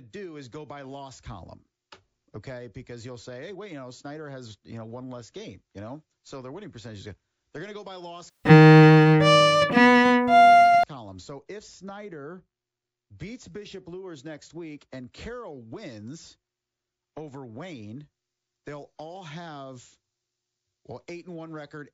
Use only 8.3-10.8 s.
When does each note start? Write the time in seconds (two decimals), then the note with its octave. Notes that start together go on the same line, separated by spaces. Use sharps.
8.46 D#3
9.23 D5
9.73 B3
10.30 F5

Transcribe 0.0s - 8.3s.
do is go by loss column, okay? Because you'll say, hey, wait, you know, Snyder has you know one less game, you know, so their winning percentage is good. They're going to go by loss